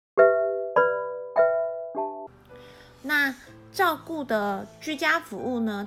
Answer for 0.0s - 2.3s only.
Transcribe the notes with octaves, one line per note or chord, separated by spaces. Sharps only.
G4 B4 E5
B4 D5 B5
B4 E5 G5 B5
D4 G4 E5 A5